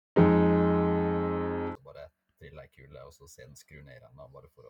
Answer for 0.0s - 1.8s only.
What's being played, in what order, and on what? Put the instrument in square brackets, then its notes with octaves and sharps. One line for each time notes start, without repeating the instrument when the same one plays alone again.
[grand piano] F2 G#3 D#4